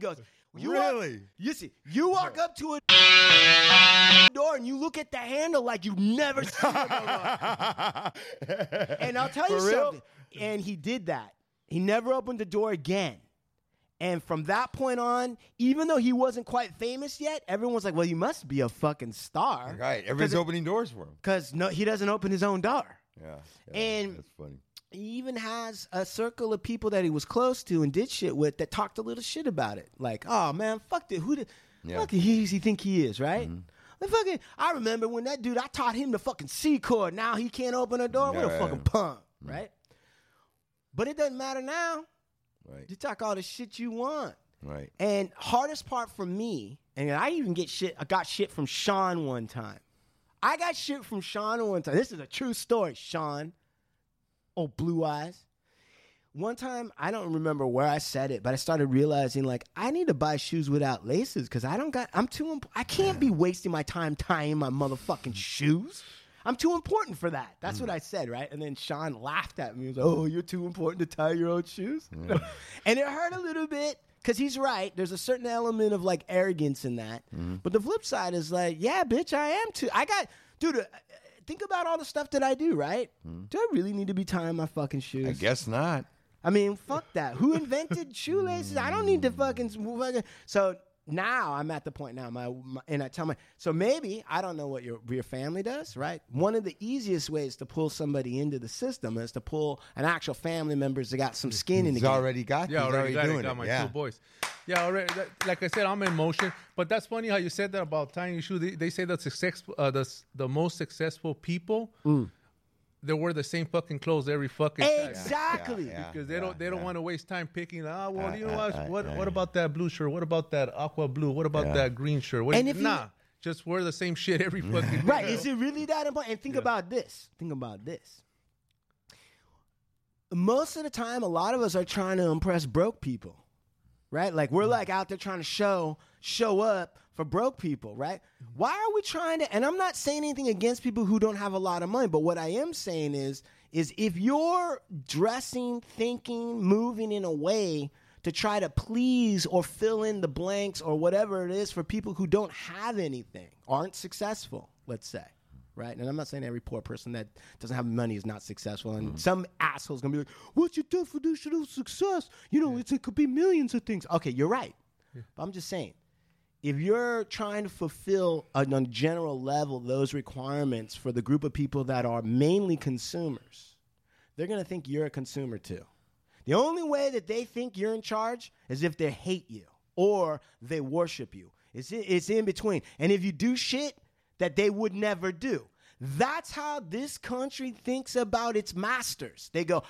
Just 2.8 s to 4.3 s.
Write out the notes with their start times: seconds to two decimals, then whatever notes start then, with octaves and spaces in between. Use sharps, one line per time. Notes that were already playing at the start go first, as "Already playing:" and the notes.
2.90 F#3
3.30 E3
3.71 F#3
4.11 F#3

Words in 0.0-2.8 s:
goes, you walk- Really? you see, you walk up to a